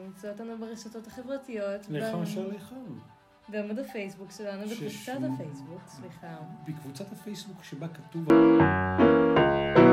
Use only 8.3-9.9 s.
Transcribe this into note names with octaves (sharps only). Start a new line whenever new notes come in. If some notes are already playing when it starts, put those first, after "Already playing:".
Already playing: E3 A#3 C#4 E4
F#2
E3 A#3 C#4 E4
C#2
B2 F#3 B3 E4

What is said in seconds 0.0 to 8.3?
למצוא אותנו ברשתות החברתיות. לכם אשר לכם. בעמוד הפייסבוק שלנו, שש- בקבוצת הפייסבוק, סליחה. בקבוצת הפייסבוק שבה כתוב